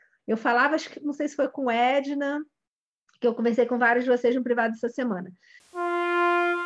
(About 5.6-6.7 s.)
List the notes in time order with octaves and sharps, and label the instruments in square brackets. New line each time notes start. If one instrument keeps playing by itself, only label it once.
[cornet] F4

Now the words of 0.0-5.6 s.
Eu falava, não sei se foi com Edna, que eu conversei com vários de vocês no privado essa semana